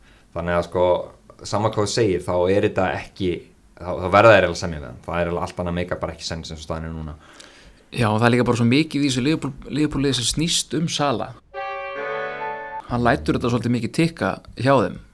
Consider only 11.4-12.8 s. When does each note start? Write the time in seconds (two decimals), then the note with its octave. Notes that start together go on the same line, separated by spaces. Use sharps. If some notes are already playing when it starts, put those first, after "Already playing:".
11.54 G4 C#5
11.95 D3 A3 B3
12.41 A5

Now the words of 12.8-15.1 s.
hann lætur þetta svolítið mikið tikka hjá þeim